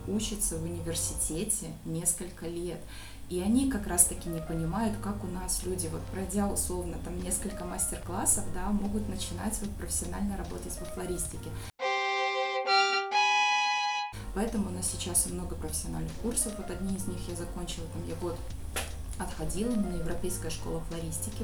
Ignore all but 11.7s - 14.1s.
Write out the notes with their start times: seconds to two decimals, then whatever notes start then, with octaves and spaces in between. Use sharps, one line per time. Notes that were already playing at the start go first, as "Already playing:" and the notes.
11.80 G4 C5
12.66 G4 F6
13.12 G#5 B5